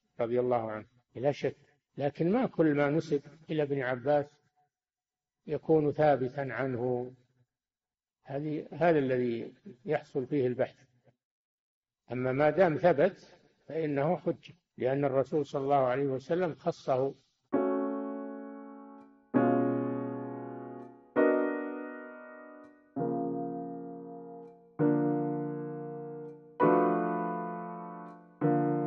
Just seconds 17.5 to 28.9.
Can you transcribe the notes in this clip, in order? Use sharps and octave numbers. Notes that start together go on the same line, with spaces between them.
A3 C#4 F#4
B2 G#3 C#4 F4
B3 D4 F#4 A#4 D#5
C#3 F3 A#3
D3 F3 A#3 D4
F3 A3 D4 F#4 B4
D3 F3 A#3